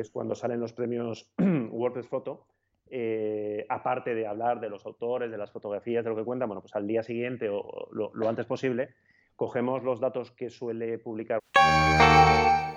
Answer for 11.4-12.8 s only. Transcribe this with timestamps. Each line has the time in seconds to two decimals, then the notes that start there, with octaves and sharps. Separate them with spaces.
11.56 D#2 C#5 G5 C#7
12.00 A#3 F#4 A4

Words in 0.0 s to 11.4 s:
es cuando salen los premios WordPress Photo, eh, aparte de hablar de los autores, de las fotografías, de lo que cuentan, bueno, pues al día siguiente o lo, lo antes posible, cogemos los datos que suele publicar